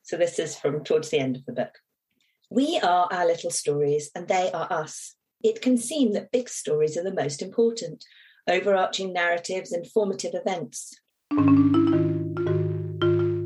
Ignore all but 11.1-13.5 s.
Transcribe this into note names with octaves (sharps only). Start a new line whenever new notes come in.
D4
G#2 D#3 C#4
C#4
D4
E4
E4
G#2 D#3 F4
F4
G#2 D#3 F#4
G#2 D#3 F4
F4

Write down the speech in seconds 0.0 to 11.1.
So this is from towards the end of the book. We are our little stories, and they are us. It can seem that big stories are the most important, overarching narratives and formative events.